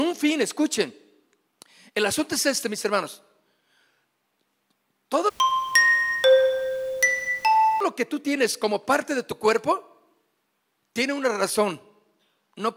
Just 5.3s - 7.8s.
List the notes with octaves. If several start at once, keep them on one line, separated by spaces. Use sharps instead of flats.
C6
A#6
C5
B6
A5